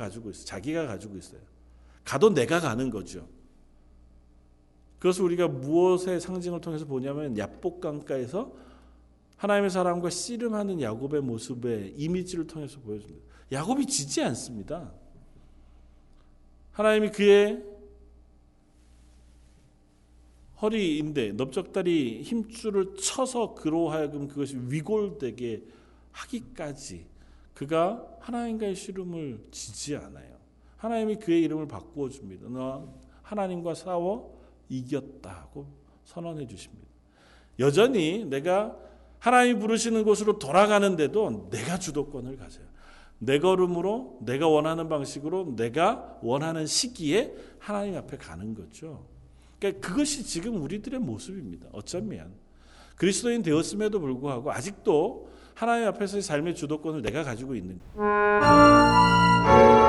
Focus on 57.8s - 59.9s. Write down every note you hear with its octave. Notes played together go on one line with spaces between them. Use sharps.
G#3
A#1 D4 F6
B5
D#2 B2 A4 C#5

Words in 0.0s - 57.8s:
가지고 있어요. 자기가 가지고 있어요. 가도 내가 가는 거죠. 그것을 우리가 무엇의 상징을 통해서 보냐면 야복강가에서 하나님의 사람과 씨름하는 야곱의 모습의 이미지를 통해서 보여줍니다. 야곱이 지지 않습니다. 하나님이 그의 허리인데 넓적다리 힘줄을 쳐서 그로 하여금 그것이 위골되게 하기까지 그가 하나님과의 씨름을 지지 않아요. 하나님이 그의 이름을 바꾸어 줍니다. 너 하나님과 싸워 이겼다고 선언해 주십니다. 여전히 내가 하나님 부르시는 곳으로 돌아가는데도 내가 주도권을 가져요. 내 걸음으로 내가 원하는 방식으로 내가 원하는 시기에 하나님 앞에 가는 거죠. 그러니까 그것이 지금 우리들의 모습입니다. 어쩌면 그리스도인 되었음에도 불구하고 아직도 하나님 앞에서의 삶의 주도권을 내가 가지고 있는